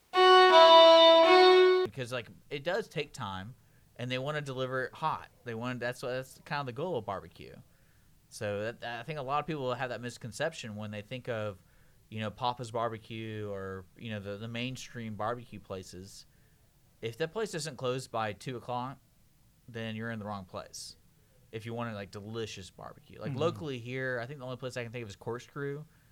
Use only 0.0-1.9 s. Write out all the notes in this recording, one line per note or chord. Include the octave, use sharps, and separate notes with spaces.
F#4
E4
F#4